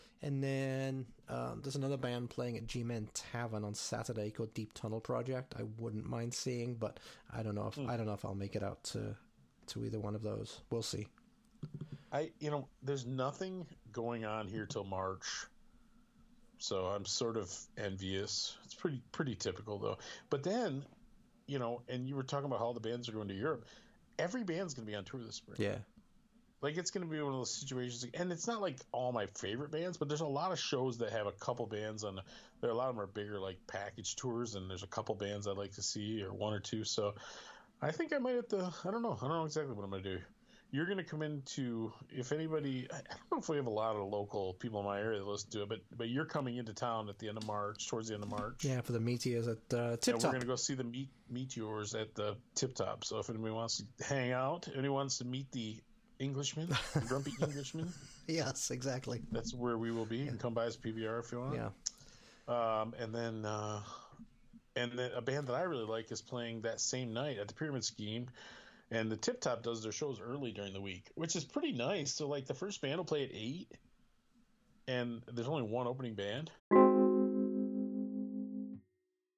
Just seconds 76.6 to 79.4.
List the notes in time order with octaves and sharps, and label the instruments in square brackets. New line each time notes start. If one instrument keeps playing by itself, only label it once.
[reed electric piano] G#3 C4 [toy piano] D#4 F#4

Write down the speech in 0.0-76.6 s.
and then um, there's another band playing at G-Men Tavern on Saturday called Deep Tunnel Project. I wouldn't mind seeing, but I don't know if I don't know if I'll make it out to to either one of those. We'll see. I, you know, there's nothing going on here till March, so I'm sort of envious. It's pretty pretty typical though. But then, you know, and you were talking about how the bands are going to Europe. Every band's going to be on tour this spring. Yeah, Like it's going to be one of those situations, and it's not like all my favorite bands, but there's a lot of shows that have a couple bands on. There, a lot of them are bigger, like package tours, and there's a couple bands I'd like to see, or one or two. So, I think I might have to. I don't know. I don't know exactly what I'm going to do. You're going to come into if anybody. I don't know if we have a lot of local people in my area that listen to it, but but you're coming into town at the end of March, towards the end of March. yeah. For the meteors at uh, Tip And we're going to go see the meet meteors at the Tip Top. So if anybody wants to hang out, anyone wants to meet the Englishman, the grumpy Englishman, Yes, exactly. that's where we will be. You can come by as PBR if you want. Yeah. Um, and then, uh, and then a band that I really like is playing that same night at the Pyramid Scheme. And the Tip Top does their shows early during the week, which is pretty nice. So like the first band will play at eight, and there's only one opening band.